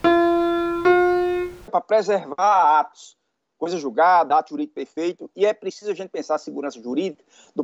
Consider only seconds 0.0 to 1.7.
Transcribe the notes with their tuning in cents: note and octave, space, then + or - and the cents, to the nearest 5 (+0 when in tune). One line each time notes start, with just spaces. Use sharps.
F4 -40
F4 +35